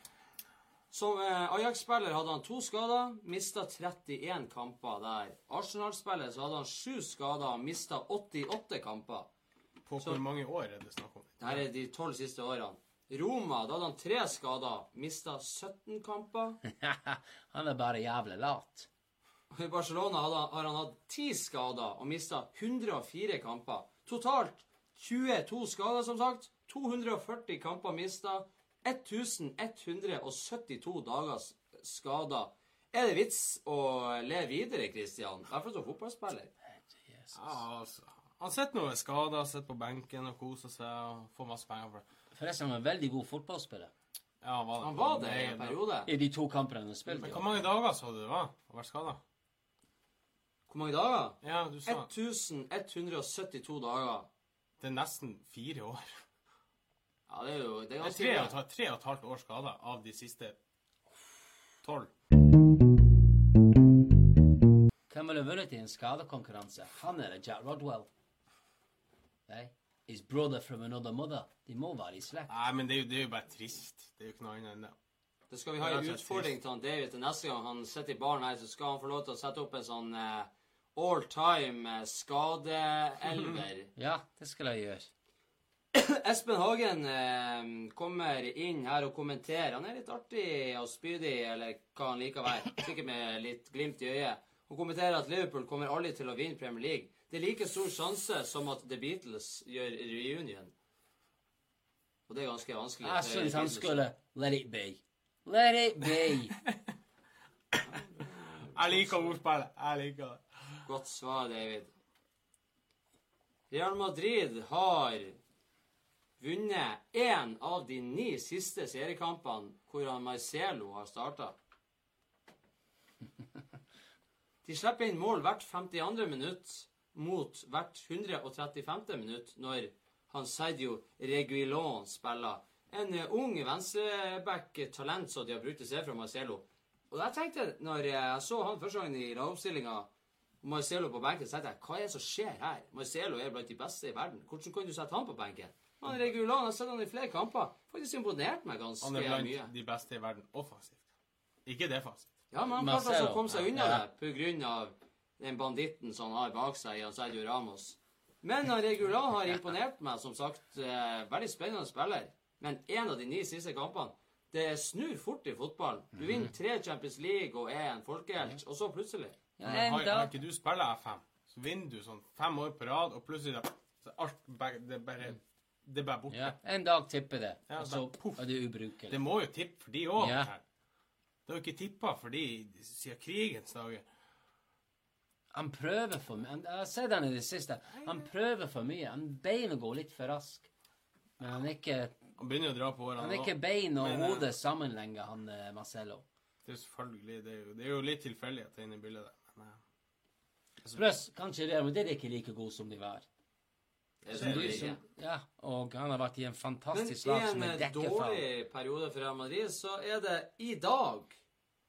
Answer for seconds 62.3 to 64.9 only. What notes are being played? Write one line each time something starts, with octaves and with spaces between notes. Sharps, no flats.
D2
D#3
B2
A#1
A2
C3
G1
D#2
A#2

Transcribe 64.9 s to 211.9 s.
Hvem ville vunnet i en skadekonkurranse? Han eller Jack Rodwell? Nei. His brother from another mother. De må være i slekt. Nei, men det er, jo, det er jo bare trist. Det er jo ikke noe annet enn det. Da skal vi ha en slett utfordring til han David til neste gang han sitter i baren her, så skal han få lov til å sette opp en sånn uh, all time eh, skadeelver. Ja, det skal jeg gjøre. Espen Hagen uh, kommer inn her og kommenterer. Han er litt artig og spydig, eller hva han liker å være. Sikkert med litt glimt i øyet. Han kommenterer at Liverpool kommer aldri til å vinne Premier League. Det er like stor sjanse som at The Beatles gjør reunion. Og det er ganske vanskelig. Jeg syns han skulle let it be. Let it be. Jeg liker ordspillet. Jeg liker det. Godt svar, David. Real Madrid har vunnet én av de ni siste seriekampene hvor Marcelo har starta. De slipper inn mål hvert 52. minutt mot hvert 135. minutt når han Sergio Reguilon spiller. En eh, ung venstreback-talent som de har brukt til seg fra Marcelo. Og jeg tenkte, når jeg så han første gangen i lagoppstillinga, Marcelo på benken, så tenkte jeg hva er det som skjer her? Marcelo er blant de beste i verden. Hvordan kan du sette han på benken? Han Regulan, jeg har sett han i flere kamper. Faktisk imponert meg ganske mye. Han er blant mye. de beste i verden offensivt. Ikke defensivt. Ja, men han klarte altså å komme seg ja. unna Ja. det på grunn av den banditten som han har bak seg i Sergio Ramos. Men Regula har imponert meg, som sagt. Eh, veldig spennende spiller. Men en av de ni siste kampene det snur fort i fotball. Du vinner tre Champions League og er en folkehelt, og så plutselig Ja, Men har, har ikke du spilla F5, så vinner du sånn fem år på rad, og plutselig så alt det bare Det er bare borte. ja, En dag tipper det, Ja, og så poff. er Det ubrukelig. Det må jo tippe for de òg. Ja. Det har jo ikke tippa for de siden krigens dager. Han prøver for mye. Jeg har sett han i det siste. Han prøver for mye. Han beina går litt for rask. Men han er ikke, Han begynner å dra på årene. han er ikke bein og Men, sammen lenger han eh, Marcello. Det er selvfølgelig det er jo, det er jo litt tilfeldighet inne i bildet der. Men, eh, kanskje det, men det er ikke like god som de var. Som du, som, ja, og han har vært i en fantastisk lag som er dekket fra. Men i en dårlig periode for Real Madrid, så er det i dag